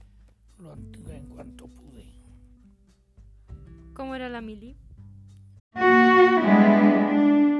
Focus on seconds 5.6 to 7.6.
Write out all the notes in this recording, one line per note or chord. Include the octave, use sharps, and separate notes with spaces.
A#3 F#4
G3 G#3 B3 D4 E4
D4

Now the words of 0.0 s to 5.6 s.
lo en cuanto pude. ¿Cómo era la mili?